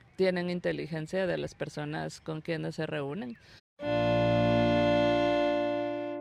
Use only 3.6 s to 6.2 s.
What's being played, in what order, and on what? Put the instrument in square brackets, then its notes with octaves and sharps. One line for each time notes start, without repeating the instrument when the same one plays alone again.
[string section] A#1 [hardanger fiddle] D4 F4